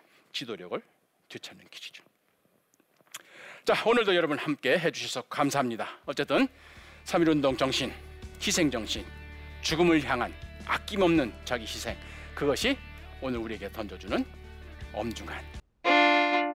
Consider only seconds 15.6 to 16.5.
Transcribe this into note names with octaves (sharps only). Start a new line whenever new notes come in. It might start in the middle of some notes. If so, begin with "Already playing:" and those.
D4 F4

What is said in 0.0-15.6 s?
지도력을 되찾는 길이죠. 자, 오늘도 여러분 함께 해주셔서 감사합니다. 어쨌든 3.1운동 정신, 희생 정신, 죽음을 향한 아낌없는 자기 희생, 그것이 오늘 우리에게 던져주는 엄중한